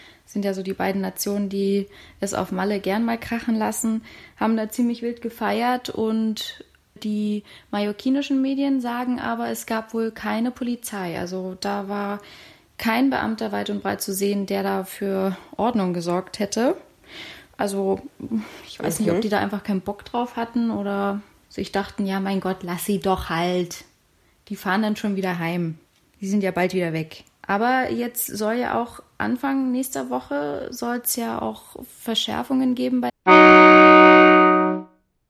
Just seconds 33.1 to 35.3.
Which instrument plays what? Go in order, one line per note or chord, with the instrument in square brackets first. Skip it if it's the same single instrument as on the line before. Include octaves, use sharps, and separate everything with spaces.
[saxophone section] F#3 D#4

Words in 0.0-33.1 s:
sind ja so die beiden Nationen, die es auf Malle gern mal krachen lassen, haben da ziemlich wild gefeiert und die mallorquinischen Medien sagen aber, es gab wohl keine Polizei. Also da war kein Beamter weit und breit zu sehen, der da für Ordnung gesorgt hätte. Also ich weiß nicht, ob die da einfach keinen Bock drauf hatten oder sich dachten, ja mein Gott, lass sie doch halt. Die fahren dann schon wieder heim. Die sind ja bald wieder weg. Aber jetzt soll ja auch Anfang nächster Woche soll es ja auch Verschärfungen geben bei